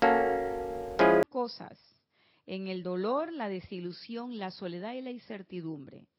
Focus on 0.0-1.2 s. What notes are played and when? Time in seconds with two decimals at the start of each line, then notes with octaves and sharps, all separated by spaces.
0.02 A#3 C#4 F#4 A4
0.99 F3 G#3 C#4 E4 G#4